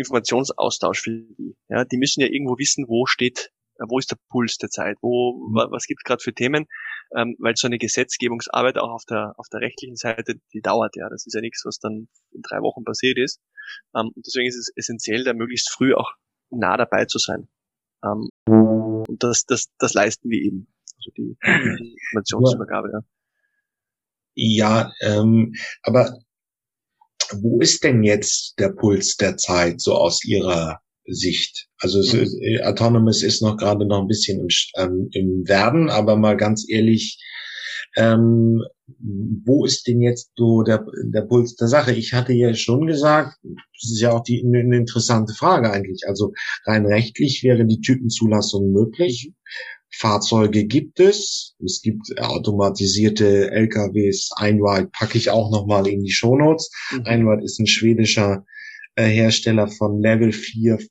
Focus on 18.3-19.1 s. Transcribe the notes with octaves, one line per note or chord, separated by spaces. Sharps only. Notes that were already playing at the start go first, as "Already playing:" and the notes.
A2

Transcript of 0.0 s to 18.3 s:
Informationsaustausch für die. Ja, die müssen ja irgendwo wissen, wo steht, äh, wo ist der Puls der Zeit, wo, mhm. was gibt es gerade für Themen, ähm, weil so eine Gesetzgebungsarbeit auch auf der auf der rechtlichen Seite, die dauert ja. Das ist ja nichts, was dann in drei Wochen passiert ist. Ähm, und deswegen ist es essentiell, da möglichst früh auch nah dabei zu sein. Ähm,